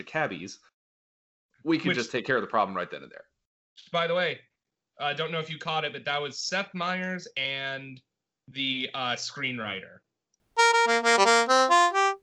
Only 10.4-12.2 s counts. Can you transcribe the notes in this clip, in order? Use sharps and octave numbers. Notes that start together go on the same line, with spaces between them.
A#4
A#4
A#3
A#3
G3
A#3
C4
F4
G4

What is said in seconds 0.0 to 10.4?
of cabbies, we can Which- just take care of the problem right then and there. By the way, I don't know if you caught it, but that was Seth Meyers and the uh, screenwriter.